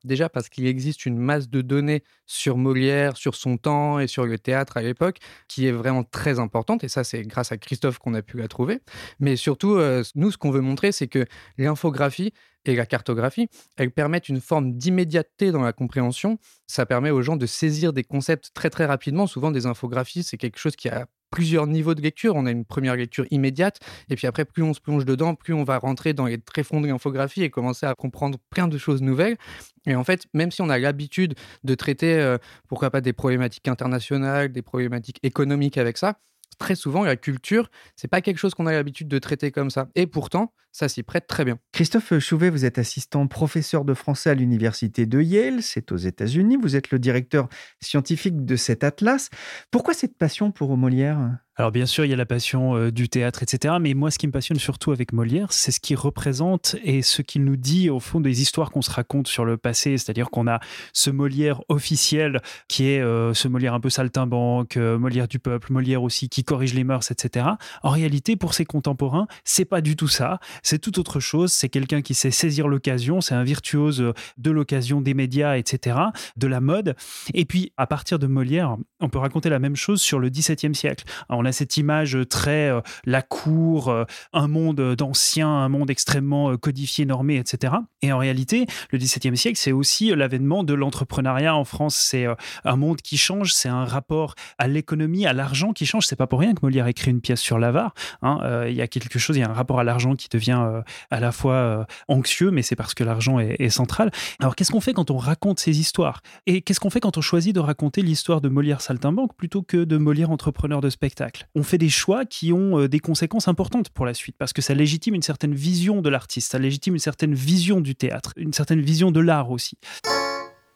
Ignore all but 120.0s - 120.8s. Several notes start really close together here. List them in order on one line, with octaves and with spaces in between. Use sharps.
A4 F4 C#4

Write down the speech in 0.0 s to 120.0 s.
Déjà parce qu'il existe une masse de données sur Molière, sur son temps et sur le théâtre à l'époque, qui est vraiment très importante. Et ça, c'est grâce à Christophe qu'on a pu la trouver. Mais surtout, nous, ce qu'on veut montrer, c'est que l'infographie et la cartographie, elles permettent une forme d'immédiateté dans la compréhension. Ça permet aux gens de saisir des concepts très très rapidement. Souvent, des infographies, c'est quelque chose qui a plusieurs niveaux de lecture. On a une première lecture immédiate, et puis après, plus on se plonge dedans, plus on va rentrer dans les tréfonds de l'infographie et commencer à comprendre plein de choses nouvelles. Et en fait, même si on a l'habitude de traiter, euh, pourquoi pas, des problématiques internationales, des problématiques économiques avec ça, très souvent, la culture, c'est pas quelque chose qu'on a l'habitude de traiter comme ça. Et pourtant, ça s'y prête très bien. Christophe Chouvet, vous êtes assistant professeur de français à l'université de Yale, c'est aux États-Unis. Vous êtes le directeur scientifique de cet atlas. Pourquoi cette passion pour Molière? Alors bien sûr, il y a la passion euh, du théâtre, etc. Mais moi, ce qui me passionne surtout avec Molière, c'est ce qu'il représente et ce qu'il nous dit au fond des histoires qu'on se raconte sur le passé. C'est-à-dire qu'on a ce Molière officiel qui est euh, ce Molière un peu saltimbanque, euh, Molière du peuple, Molière aussi qui corrige les mœurs, etc. En réalité, pour ses contemporains, c'est pas du tout ça. C'est tout autre chose. C'est quelqu'un qui sait saisir l'occasion. C'est un virtuose de l'occasion, des médias, etc. De la mode. Et puis, à partir de Molière, on peut raconter la même chose sur le XVIIe siècle. Cette image très euh, la cour, euh, un monde d'anciens, un monde extrêmement euh, codifié, normé, etc. Et en réalité, le XVIIe siècle, c'est aussi l'avènement de l'entrepreneuriat en France. C'est un monde qui change, c'est un rapport à l'économie, à l'argent qui change. C'est pas pour rien que Molière écrit une pièce sur l'avare. Hein. Il y a quelque chose, il y a un rapport à l'argent qui devient à la fois anxieux, mais c'est parce que l'argent est, est, central. Alors qu'est-ce qu'on fait quand on raconte ces histoires? Et qu'est-ce qu'on fait quand on choisit de raconter l'histoire de Molière saltimbanque plutôt que de Molière entrepreneur de spectacle? On fait des choix qui ont euh, des conséquences importantes pour la suite, parce que ça légitime une certaine vision de l'artiste, ça légitime une certaine vision du théâtre, une certaine vision de l'art aussi,